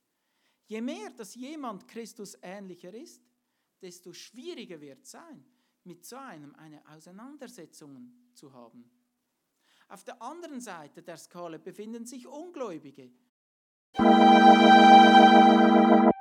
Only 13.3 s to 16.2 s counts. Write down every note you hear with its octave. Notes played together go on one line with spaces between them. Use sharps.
G#3 A#3 E4 G5